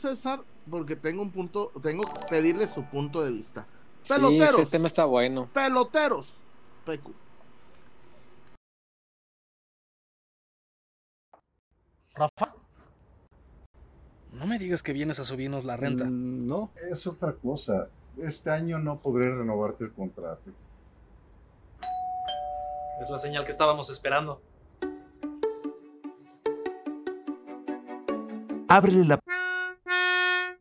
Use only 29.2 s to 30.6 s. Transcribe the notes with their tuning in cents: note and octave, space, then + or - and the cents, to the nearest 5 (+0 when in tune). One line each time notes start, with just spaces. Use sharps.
F#4 -25
F#4 -40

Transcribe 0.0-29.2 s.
César, porque tengo un punto, tengo que pedirle su punto de vista. Peloteros. Sí, ese tema está bueno. Peloteros. Pecu. Rafa. No me digas que vienes a subirnos la renta. Mm, no, es otra cosa. Este año no podré renovarte el contrato. Es la señal que estábamos esperando. Ábrele la